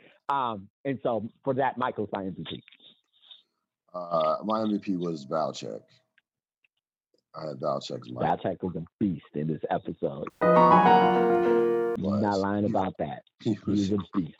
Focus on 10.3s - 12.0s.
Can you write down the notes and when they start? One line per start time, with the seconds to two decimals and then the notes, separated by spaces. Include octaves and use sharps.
10.41 F3 B4 D#5
10.56 B3 A#5 C#6
10.71 F#3 G#5 B5
10.86 A#3 F#5 A#5
11.01 F4
11.16 A#3
11.30 F4
11.46 A#3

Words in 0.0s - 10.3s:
Um, and so for that, Michael's my MVP. Uh, my MVP was Valchek. I had Valchek's my Valchek was a beast in this episode.